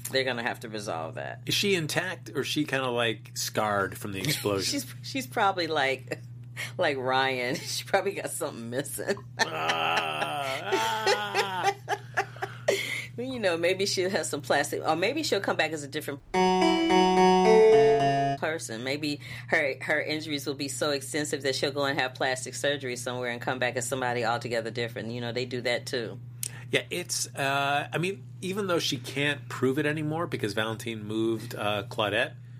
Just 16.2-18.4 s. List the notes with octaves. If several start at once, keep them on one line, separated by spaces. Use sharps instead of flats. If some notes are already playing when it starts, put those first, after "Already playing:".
F#3
E4
F#3
F#3
A3
C#3
C#3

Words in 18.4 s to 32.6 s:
person. Maybe her her injuries will be so extensive that she'll go and have plastic surgery somewhere and come back as somebody altogether different. You know, they do that too. Yeah, it's. Uh, I mean, even though she can't prove it anymore because Valentine moved uh, Claudette.